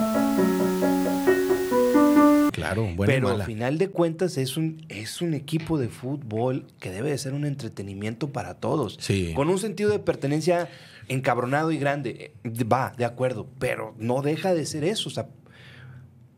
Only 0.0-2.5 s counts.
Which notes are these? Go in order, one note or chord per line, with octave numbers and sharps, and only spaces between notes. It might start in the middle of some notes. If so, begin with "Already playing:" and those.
Already playing: A3
C#4
F#3
F#3
C#4
C#4
F#4
F#4
B3
D4
D4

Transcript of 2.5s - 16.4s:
claro, buena y Pero al final de cuentas es un, es un equipo de fútbol que debe de ser un entretenimiento para todos. Sí. Con un sentido de pertenencia encabronado y grande. Eh, Va, de acuerdo. Pero no deja de ser eso. O sea,